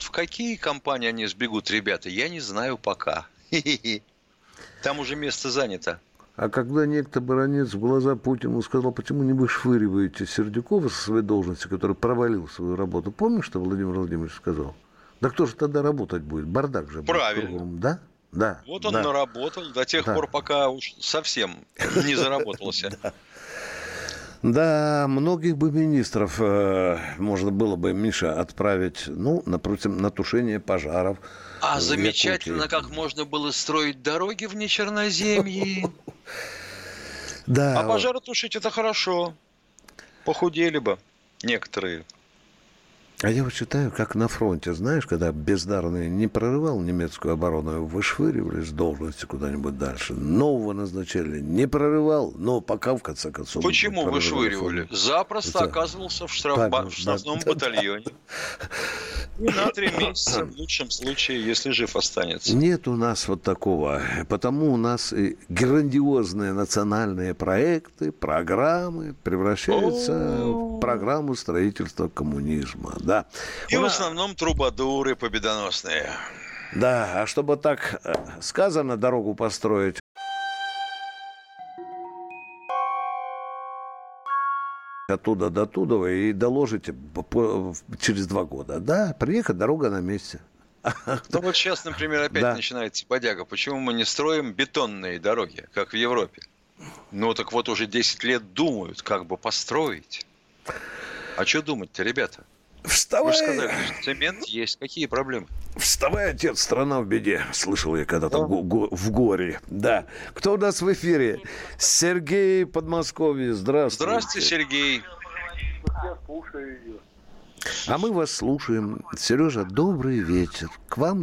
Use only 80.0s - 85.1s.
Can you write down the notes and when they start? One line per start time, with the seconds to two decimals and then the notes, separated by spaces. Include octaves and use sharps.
80.17 G5
81.59 F#5
81.78 F4
81.92 F#5
82.04 A#5
82.31 D#7
82.69 C5 F#5 G5 C6 C#6
84.26 C#6 F6 G#6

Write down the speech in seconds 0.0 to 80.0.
в какие компании они сбегут, ребята, я не знаю пока. Там уже место занято. А когда некто баронец в глаза Путину сказал, почему не вышвыриваете Сердюкова со своей должности, который провалил свою работу, помнишь, что Владимир Владимирович сказал? Да кто же тогда работать будет? Бардак же будет Правильно. кругом, да? Да. Вот он да. наработал до тех Да. пор, пока уж совсем не заработался. Да, многих бы министров э, можно было бы, Миша, отправить, ну, напротив, на тушение пожаров. А замечательно, как можно было строить дороги в Нечерноземье. Да. А пожары тушить это хорошо. Похудели бы некоторые. А я вот считаю, как на фронте, знаешь, когда бездарный не прорывал немецкую оборону, его вышвыривали с должности куда-нибудь дальше. Нового назначали, не прорывал, но пока в конце концов... Почему вышвыривали? Запросто Это- оказывался в, штрафба- Да, в штрафном да, да. батальоне. На три месяца в лучшем случае, если жив останется. Нет у нас вот такого. Потому у нас и грандиозные национальные проекты, программы превращаются в программу строительства коммунизма. Да. И в основном трубадуры победоносные. Да, а чтобы так э, сказано, дорогу построить